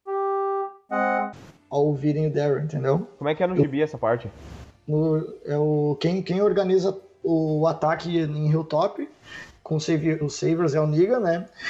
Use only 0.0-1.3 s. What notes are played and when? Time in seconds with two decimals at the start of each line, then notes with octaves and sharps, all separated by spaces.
0.07 G4
0.92 G#3 C4 D#5 F#5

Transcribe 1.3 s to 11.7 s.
a ouvirem o Daryl, entendeu? Como é que é no gibi essa parte? No, é o, quem, quem organiza o ataque em Hilltop com o, Savior, o Savers é o Negan, né?